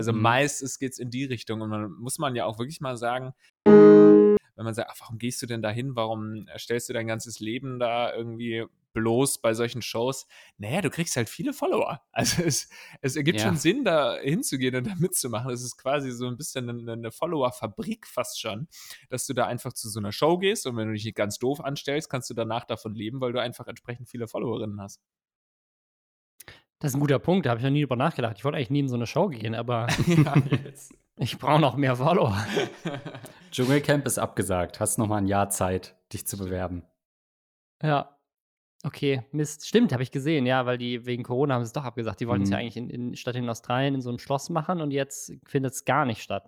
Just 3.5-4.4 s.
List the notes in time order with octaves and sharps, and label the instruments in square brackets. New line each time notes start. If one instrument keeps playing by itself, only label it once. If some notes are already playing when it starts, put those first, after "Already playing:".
[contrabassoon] D#3 [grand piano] G#3